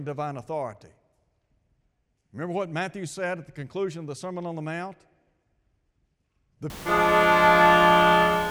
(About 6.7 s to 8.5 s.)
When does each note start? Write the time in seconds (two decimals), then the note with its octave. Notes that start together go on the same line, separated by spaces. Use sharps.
6.86 F3 G#3 D4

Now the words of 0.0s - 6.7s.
divine authority. Remember what Matthew said at the conclusion of the Sermon on the Mount? The